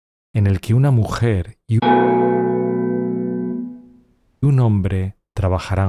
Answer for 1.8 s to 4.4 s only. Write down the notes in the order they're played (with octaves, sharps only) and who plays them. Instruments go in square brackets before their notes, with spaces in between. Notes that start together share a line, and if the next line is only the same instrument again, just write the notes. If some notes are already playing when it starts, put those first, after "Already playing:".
[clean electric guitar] B1 B2 A3 G#5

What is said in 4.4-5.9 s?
un hombre trabajarán